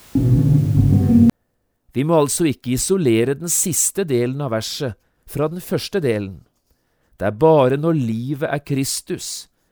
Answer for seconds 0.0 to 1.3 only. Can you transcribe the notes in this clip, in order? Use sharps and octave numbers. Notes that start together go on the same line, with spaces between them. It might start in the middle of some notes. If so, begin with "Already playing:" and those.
A1 B2 C#4
D3 C#4
G#2
F#1 G#2 C#3 B3
G2 A#2 B3
A#3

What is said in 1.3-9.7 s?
Vi må altså ikke isolere den siste delen av verset fra den første delen. Det er bare når livet er Kristus